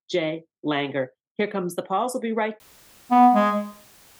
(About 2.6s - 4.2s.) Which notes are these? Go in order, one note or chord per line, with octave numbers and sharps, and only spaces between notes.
B3
G#3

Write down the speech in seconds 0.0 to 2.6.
J. Langer. Here comes the pause. We'll be right